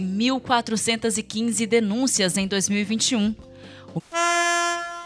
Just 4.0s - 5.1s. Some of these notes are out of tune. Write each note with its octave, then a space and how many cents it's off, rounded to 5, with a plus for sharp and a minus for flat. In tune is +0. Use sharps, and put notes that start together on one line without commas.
F4 -25